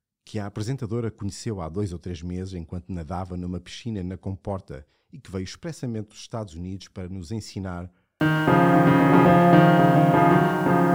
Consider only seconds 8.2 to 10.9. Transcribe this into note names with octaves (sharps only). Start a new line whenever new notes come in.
D#3
C#3 F3
D#3
C#3
D#3
F#3
C#3 F3
C#3 F3
D#3
C#3
D#3
C#3 F3
D#3 F#3
C#3 F3